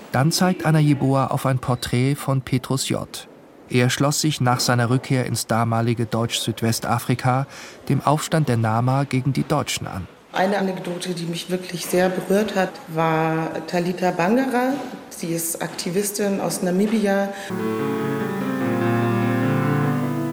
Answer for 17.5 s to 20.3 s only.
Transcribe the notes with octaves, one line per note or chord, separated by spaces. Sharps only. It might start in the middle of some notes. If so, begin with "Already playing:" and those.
Already playing: A2 F#3
A3
C#3
C#3
G3
C4
A#2
A#2
G3
C4
D3
D3
B3
E4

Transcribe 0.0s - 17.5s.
Dann zeigt Anna Jeboa auf ein Porträt von Petrus J. Er schloss sich nach seiner Rückkehr ins damalige Deutsch-Südwestafrika dem Aufstand der Nama gegen die Deutschen an. Eine Anekdote, die mich wirklich sehr berührt hat, war Talita Bangara. Sie ist Aktivistin aus Namibia